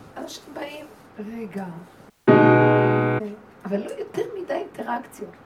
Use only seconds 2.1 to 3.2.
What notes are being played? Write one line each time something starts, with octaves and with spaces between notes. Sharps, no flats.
B2 G#3 D#4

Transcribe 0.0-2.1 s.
אנשים באים, רגע,